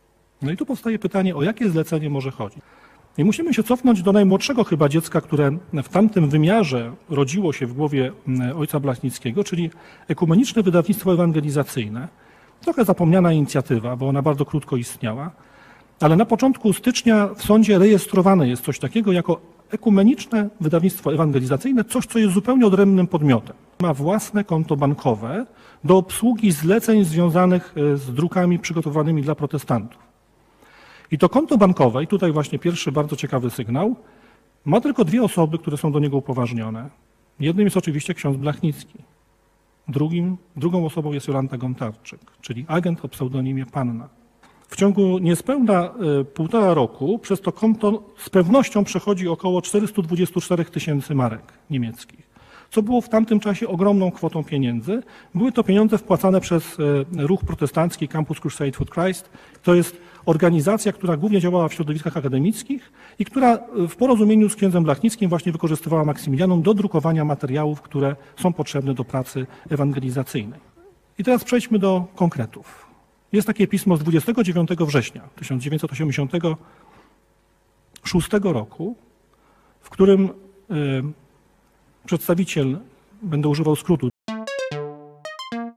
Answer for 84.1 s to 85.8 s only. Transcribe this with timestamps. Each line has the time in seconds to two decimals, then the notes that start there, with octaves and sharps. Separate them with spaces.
84.28 A3
84.47 C#5
84.59 C5
84.71 D3
85.25 D#5
85.39 C6
85.52 A#3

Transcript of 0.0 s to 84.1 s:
No i tu powstaje pytanie, o jakie zlecenie może chodzić. I musimy się cofnąć do najmłodszego chyba dziecka, które w tamtym wymiarze rodziło się w głowie mm, ojca Blaśnickiego, czyli ekumeniczne wydawnictwo ewangelizacyjne. Trochę zapomniana inicjatywa, bo ona bardzo krótko istniała, ale na początku stycznia w sądzie rejestrowane jest coś takiego jako ekumeniczne wydawnictwo ewangelizacyjne, coś, co jest zupełnie odrębnym podmiotem. Ma własne konto bankowe do obsługi zleceń związanych e, z drukami przygotowanymi dla protestantów. I to konto bankowe, i tutaj właśnie pierwszy bardzo ciekawy sygnał, ma tylko dwie osoby, które są do niego upoważnione. Jednym jest oczywiście ksiądz Blachnicki. Drugim, drugą osobą jest Jolanta Gontarczyk, czyli agent o pseudonimie Panna. W ciągu niespełna y, półtora roku przez to konto z pewnością przechodzi około 424 tysięcy marek niemieckich co było w tamtym czasie ogromną kwotą pieniędzy. Były to pieniądze wpłacane przez e, ruch protestancki Campus Crusade for Christ. To jest organizacja, która głównie działała w środowiskach akademickich i która e, w porozumieniu z księdzem Blachnickim właśnie wykorzystywała Maksymilianum do drukowania materiałów, które są potrzebne do pracy ewangelizacyjnej. I teraz przejdźmy do konkretów. Jest takie pismo z 29 września 1986 roku, w którym e, przedstawiciel, będę używał skrótu